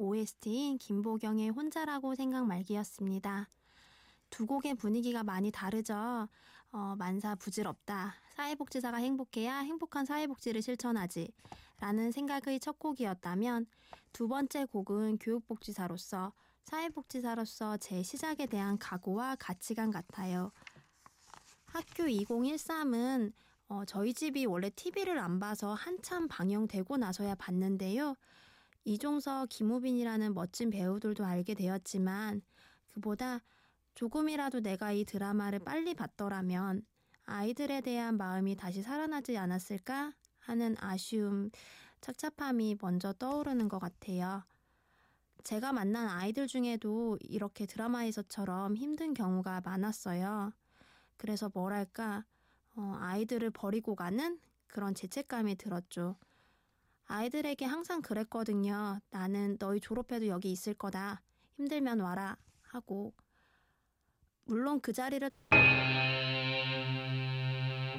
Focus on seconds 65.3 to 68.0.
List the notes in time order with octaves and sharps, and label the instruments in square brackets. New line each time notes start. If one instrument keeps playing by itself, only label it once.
[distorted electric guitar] C3 [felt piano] D#7